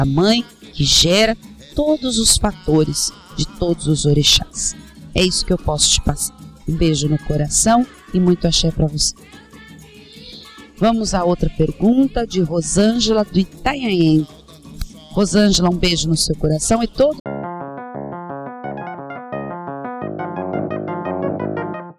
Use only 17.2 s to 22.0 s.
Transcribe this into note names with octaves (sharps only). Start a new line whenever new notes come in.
C#2 F5
F3
C#3
B3
C#2
F3
C#3
B3
C#2 F#5
F3 G#5
F#5
C#3
F5
B3
C#2 D#5
F3
C#3
B3
G#1 D#5
F3 F#5
F#2 G#5
G#1 F5
G#1 D#5
F3 F5
F#2 D#5
G#1 C#5
G#1 B4
F3 A#4
D#5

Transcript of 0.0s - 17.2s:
a mãe que gera todos os fatores de todos os orixás. É isso que eu posso te passar. Um beijo no coração e muito axé para você. Vamos a outra pergunta de Rosângela do Itanhaém. Rosângela, um beijo no seu coração e todo